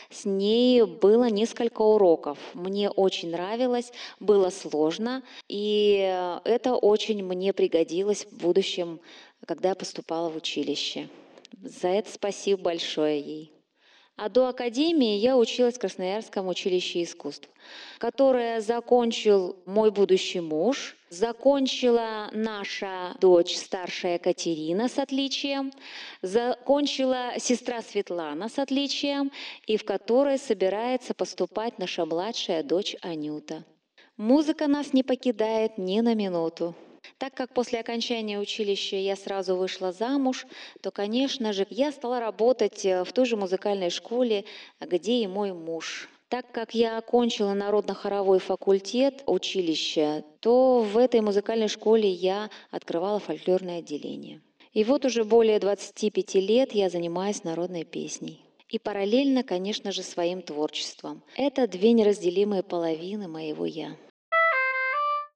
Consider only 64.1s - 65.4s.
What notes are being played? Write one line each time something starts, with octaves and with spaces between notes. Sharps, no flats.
E5
C5
C5
D5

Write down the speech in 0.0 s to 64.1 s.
с ней было несколько уроков. Мне очень нравилось, было сложно, и это очень мне пригодилось в будущем, когда я поступала в училище. За это спасибо большое ей. А до академии я училась в Красноярском училище искусств, которое закончил мой будущий муж, закончила наша дочь старшая Катерина с отличием, закончила сестра Светлана с отличием, и в которой собирается поступать наша младшая дочь Анюта. Музыка нас не покидает ни на минуту. Так как после окончания училища я сразу вышла замуж, то, конечно же, я стала работать э, в той же музыкальной школе, где и мой муж. Так как я окончила народно-хоровой факультет училища, то в этой музыкальной школе я открывала фольклорное отделение. И вот уже более 25 лет я занимаюсь народной песней. И параллельно, конечно же, своим творчеством. Это две неразделимые половины моего «я».